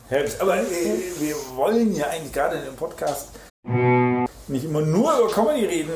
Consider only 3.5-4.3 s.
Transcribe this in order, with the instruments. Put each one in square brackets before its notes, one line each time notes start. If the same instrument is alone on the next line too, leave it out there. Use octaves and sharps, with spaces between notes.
[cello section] B2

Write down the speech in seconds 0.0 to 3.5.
Aber äh, wir wollen ja eigentlich gerade in dem Podcast